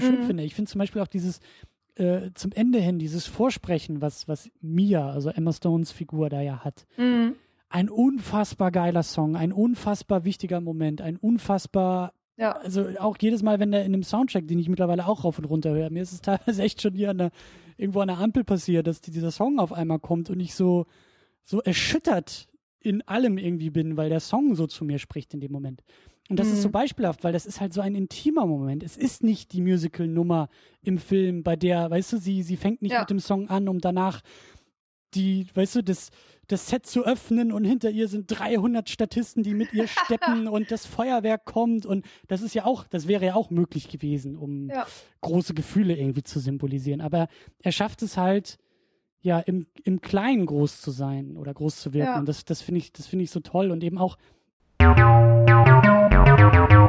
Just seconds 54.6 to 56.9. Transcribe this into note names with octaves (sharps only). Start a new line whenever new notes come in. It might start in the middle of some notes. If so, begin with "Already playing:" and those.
E2
A#2
A#2
C3
G#3
F#1
C#3
G#2
F2
G#2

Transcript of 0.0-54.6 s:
schön mhm. finde. Ich finde zum Beispiel auch dieses, äh, zum Ende hin, dieses Vorsprechen, was, was Mia, also Emma Stones Figur da ja hat. Mhm. Ein unfassbar geiler Song, ein unfassbar wichtiger Moment, ein unfassbar ja. Also auch jedes Mal, wenn der in einem Soundcheck, den ich mittlerweile auch rauf und runter höre, mir ist es teilweise echt schon hier an der, irgendwo an der Ampel passiert, dass dieser Song auf einmal kommt und ich so, so erschüttert in allem irgendwie bin, weil der Song so zu mir spricht in dem Moment. Und das mhm. ist so mhm. beispielhaft, weil das ist halt so ein intimer Moment. Es ist nicht die Musical-Nummer im Film, bei der, weißt du, sie, sie fängt nicht ja. mit dem Song an, um danach die, weißt du, das, das Set zu öffnen und hinter ihr sind 300 Statisten, die mit ihr steppen und das Feuerwerk kommt und das ist ja auch, das wäre ja auch möglich gewesen, um ja. große Gefühle irgendwie zu symbolisieren. Aber er schafft es halt, ja, im, im Kleinen groß zu sein oder groß zu wirken. Ja. Und das, das finde ich, das finde ich so toll und eben auch,